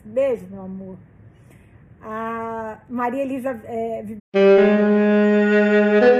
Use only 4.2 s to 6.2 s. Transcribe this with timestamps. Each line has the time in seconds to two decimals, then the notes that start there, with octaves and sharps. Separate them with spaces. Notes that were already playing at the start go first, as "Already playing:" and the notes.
4.35 G3
4.57 G#3
4.78 G#3
6.01 B3